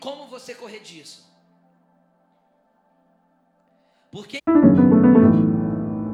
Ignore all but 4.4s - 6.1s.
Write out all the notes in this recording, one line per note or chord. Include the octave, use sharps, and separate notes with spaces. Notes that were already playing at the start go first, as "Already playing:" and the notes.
E4
D4
G#1 F#2 C#3 C#4
B3
A3
B3
A3
B1 A2 E3